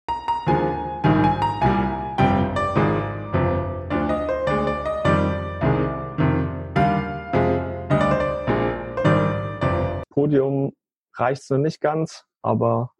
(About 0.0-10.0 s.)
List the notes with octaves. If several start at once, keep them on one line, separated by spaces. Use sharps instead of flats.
A#5
A#5
D#2 D3 F3 G#3 G#5
A#1 G#2 D#3 G3 G#5
G#5
A#5
C2 A#2 G3 G#5
G1 F2 C3 G3 G5
D5
G#1 G#2 F3 G#3
G1 F2 C3 F3
D2 D3 F3 D5
D#5
C5
D2 D3 G#3 D5
D5
D#5
F2 D#3 G3 D5
C2 C3 D#3 G#3
F2 C3 D#3
D#2 D3 G3 F5
F2 C3 F3 G#3
D2 D3 G3 D#5
D5
C5
D5
A#1 A#2 F3 G#3
C5
A#1 G#2 D#3 G3 D5
G1 F2 C3 D5